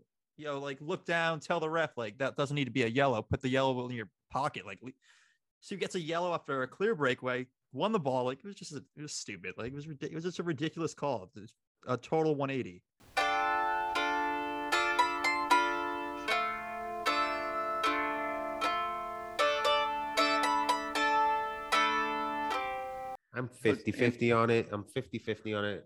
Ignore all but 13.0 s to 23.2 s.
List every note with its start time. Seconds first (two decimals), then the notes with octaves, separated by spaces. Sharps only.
13.17 D4 F4 A4 G5
13.95 D4 F4 A4
14.72 D4 F4 A4 A5
14.99 B5
15.24 C6
15.50 D4 F4 A4 B5
16.28 A3 D4 F4
17.06 A3 D4 F4 E5
17.84 A3 D4 F4
18.61 A3 D4 F4
19.39 A3 D4 A4 D5
19.65 D5
20.17 A3 D4 A4 E5
20.43 B5
20.69 B5
20.95 A3 D4 A4 A5
21.72 A3 D4 A4 B5
22.50 C4 E4 G4